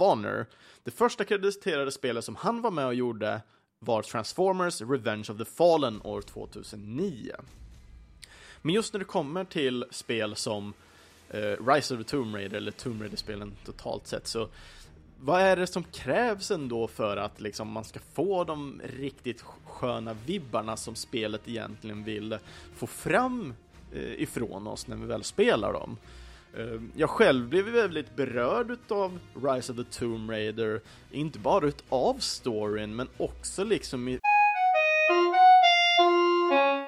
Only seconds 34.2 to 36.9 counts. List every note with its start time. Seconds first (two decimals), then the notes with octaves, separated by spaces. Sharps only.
34.25 G#5
34.55 F#5
34.74 D#5
35.09 F4
35.33 F#5
35.63 F5
35.99 F4
36.51 C#4